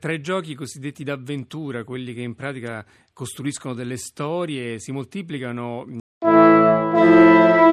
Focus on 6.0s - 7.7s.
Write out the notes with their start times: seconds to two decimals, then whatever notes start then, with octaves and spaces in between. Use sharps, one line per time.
6.23 A2 E3 E4
6.93 A2 F3 E4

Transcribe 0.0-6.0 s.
Tra i giochi cosiddetti d'avventura, quelli che in pratica costruiscono delle storie, si moltiplicano